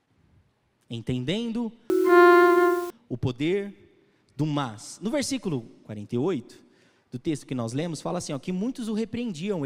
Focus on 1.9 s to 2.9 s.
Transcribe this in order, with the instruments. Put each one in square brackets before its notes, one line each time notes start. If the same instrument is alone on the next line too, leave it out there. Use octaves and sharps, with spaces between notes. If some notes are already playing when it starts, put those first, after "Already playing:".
Already playing: [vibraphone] E4 F#4
[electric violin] F4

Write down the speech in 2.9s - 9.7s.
o poder do mas. No versículo 48 do texto que nós lemos, fala assim: ó, que muitos o repreendiam.